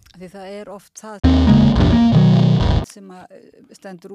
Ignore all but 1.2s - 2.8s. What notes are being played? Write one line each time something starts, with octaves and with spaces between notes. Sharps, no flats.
D#2 C4
F1 C#3 G#3 A#3
A#1 E2 G2
A#3
B2 D#3 F#3
D#1 G#1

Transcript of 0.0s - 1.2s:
Því það er oft það